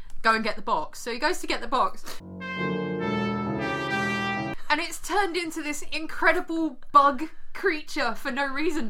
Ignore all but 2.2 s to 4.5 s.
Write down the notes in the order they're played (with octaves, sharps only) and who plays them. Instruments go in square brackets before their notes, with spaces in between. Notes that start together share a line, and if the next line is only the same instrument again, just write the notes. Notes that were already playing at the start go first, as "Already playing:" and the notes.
Already playing: [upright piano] F#1
[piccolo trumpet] C5
[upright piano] F#2 D3 F3 A#3
[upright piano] E1 [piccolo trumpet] A4
[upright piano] D2 C#3 E3
[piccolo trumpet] G4
[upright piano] E1 [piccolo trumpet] G4
[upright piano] C#3 E3